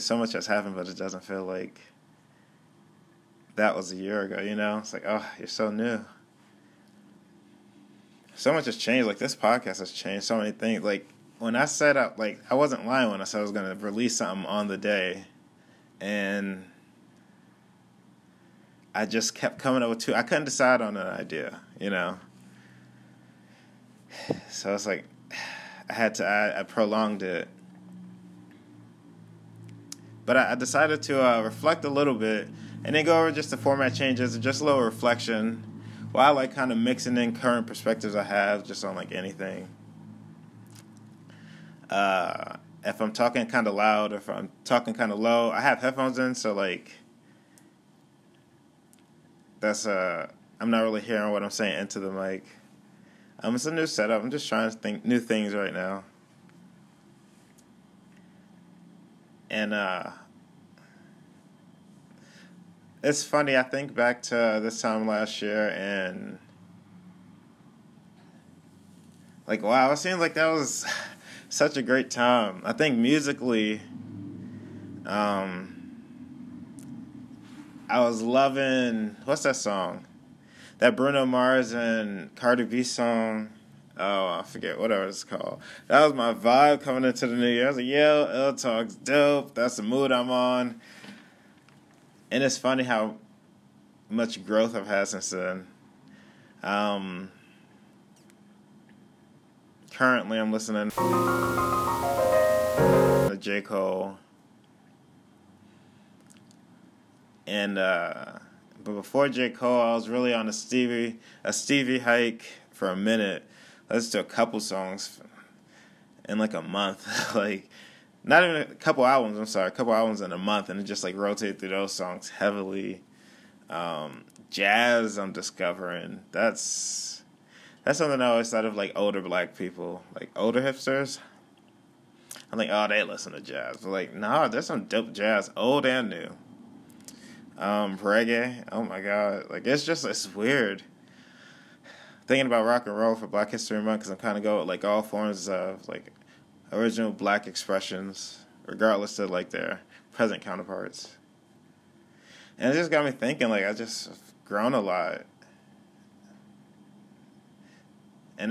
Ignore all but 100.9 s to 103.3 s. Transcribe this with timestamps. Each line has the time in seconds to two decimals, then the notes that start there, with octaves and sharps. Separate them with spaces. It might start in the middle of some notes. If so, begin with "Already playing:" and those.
100.97 A#2 F#3 C4 A#5 C#6
101.13 C6 D#6
101.27 C#6 F6
101.43 C#6 F6
101.57 C6 D#6
101.72 C6 D#6
101.87 A#5 C#6
102.02 C#5 F5
102.17 C5 D#5
102.32 C5 D#5
102.77 C#2 C#3 F#3 C4 A#4 C#5
102.93 G#4 C5
103.07 A#4 C#5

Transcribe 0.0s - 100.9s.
so much has happened, but it doesn't feel like that was a year ago, you know? It's like, oh, you're so new. So much has changed. Like, this podcast has changed so many things. Like, when I set up, like, I wasn't lying when I said I was going to release something on the day. And I just kept coming up with two. I couldn't decide on an idea, you know? So it's like, I had to, I, I prolonged it but I, I decided to uh, reflect a little bit and then go over just the format changes and just a little reflection while well, I like kind of mixing in current perspectives I have just on like anything. Uh, if I'm talking kind of loud, if I'm talking kind of low, I have headphones in, so like that's uh I'm not really hearing what I'm saying into the mic. Um, it's a new setup. I'm just trying to think new things right now. And uh, it's funny. I think back to this time last year, and like, wow, it seems like that was such a great time. I think musically, um, I was loving what's that song? That Bruno Mars and Cardi B song oh, I forget whatever it's called. That was my vibe coming into the new year. I was like, yo, Ill Talk's dope. That's the mood I'm on. And it's funny how much growth I've had since then. Um, currently, I'm listening